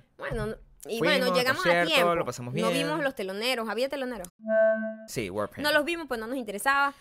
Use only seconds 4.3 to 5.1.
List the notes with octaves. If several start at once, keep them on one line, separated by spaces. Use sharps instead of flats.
A3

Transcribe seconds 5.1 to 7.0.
Sí, Warpaint. No los vimos, pues no nos interesaba.